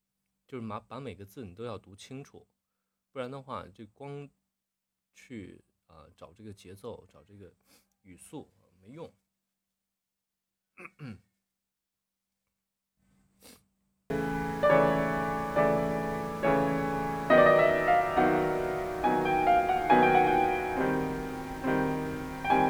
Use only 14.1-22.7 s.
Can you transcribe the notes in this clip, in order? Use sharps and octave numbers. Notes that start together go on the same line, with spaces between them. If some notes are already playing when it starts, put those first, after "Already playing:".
Already playing: C#3 E3 A3
D5
C#3 E3 A3 C#5
C#3 E3 A3 D5
C#3 E3 A3 C#5
D#3 F#3 B3 D#4 D#5
D5
D#5
E5
F5
D#3 F#3 B3 D#4 F#5
D#3 F#3 B3 D#4 G#5
G5
F5
F#5
D#3 F#3 B3 D#4 G#5
G5
F#5
G5
D#3 G3 C4
D#3 G3 C4
G5
D#3 G3 C4 G#5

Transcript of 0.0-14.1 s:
就是把把每个字你都要读清楚，不然的话，就光去啊找这个节奏，找这个语速没用。